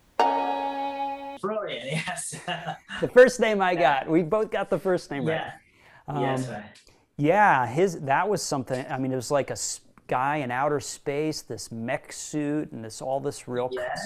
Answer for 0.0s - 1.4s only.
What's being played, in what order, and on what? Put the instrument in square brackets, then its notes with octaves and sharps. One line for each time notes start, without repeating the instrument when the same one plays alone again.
[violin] C#4 [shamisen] D#5 F#5 A#5 [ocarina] G#5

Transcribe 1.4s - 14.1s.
Florian. Yes. the first name I got. We both got the first name right. yeah. Um, yes. Right. Yeah, his that was something. I mean, it was like a guy in outer space, this mech suit, and this all this real Yes.